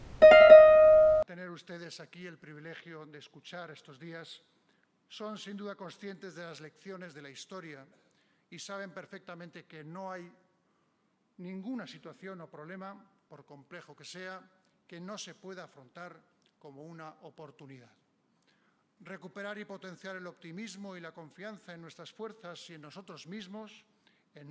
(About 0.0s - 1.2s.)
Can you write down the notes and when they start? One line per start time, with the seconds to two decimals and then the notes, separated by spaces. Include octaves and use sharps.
0.22 D#5
0.31 F5
0.40 E5
0.50 D#5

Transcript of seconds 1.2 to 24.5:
tener ustedes aquí el privilegio de escuchar estos días son sin duda conscientes de las lecciones de la historia y saben perfectamente que no hay ninguna situación o problema, por complejo que sea, que no se pueda afrontar como una oportunidad. Recuperar y potenciar el optimismo y la confianza en nuestras fuerzas y en nosotros mismos, en